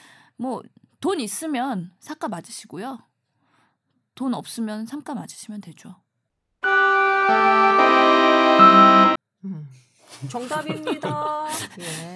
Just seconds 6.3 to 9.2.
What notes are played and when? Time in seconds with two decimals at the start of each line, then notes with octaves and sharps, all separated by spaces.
6.64 G4 F#6
7.29 A3
7.79 C4 D#4 E4 D#5
8.59 G3 E6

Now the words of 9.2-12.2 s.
음. 정답입니다. 예.